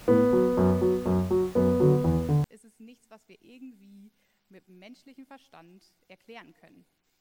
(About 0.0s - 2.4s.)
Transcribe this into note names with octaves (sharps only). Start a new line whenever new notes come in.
A2 B3
F#3
F#2
F#3
F#2
F#3
F#2 B3
D3 F#3
E2
D3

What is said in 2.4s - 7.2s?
Es ist nichts, was wir irgendwie mit menschlichem Verstand erklären können.